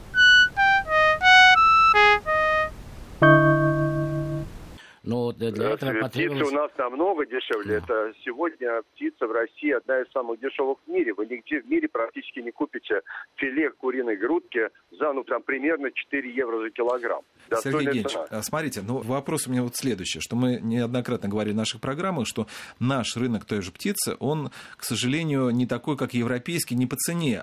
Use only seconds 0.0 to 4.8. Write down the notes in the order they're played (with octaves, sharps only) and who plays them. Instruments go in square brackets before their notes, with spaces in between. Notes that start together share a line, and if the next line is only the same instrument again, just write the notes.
[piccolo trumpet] F#6
G5
D#5
F#5
E6
G#4
D#5
[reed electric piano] D3 E4 D#5 C#6 G6